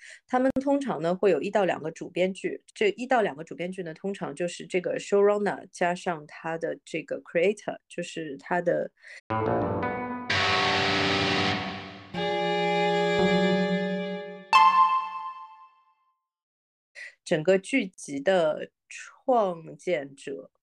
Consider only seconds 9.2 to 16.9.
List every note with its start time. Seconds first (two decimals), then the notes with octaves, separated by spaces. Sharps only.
9.30 A2
9.46 A#1
9.62 G2
9.83 B3
10.31 G2 F#3
12.14 F3 G#4 D5
13.19 F#3
14.53 A5 C6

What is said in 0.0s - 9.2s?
他们通常呢会有一到两个主编剧，这一到两个主编剧呢通常就是这个 showrunner 加上他的这个 creator，就是他的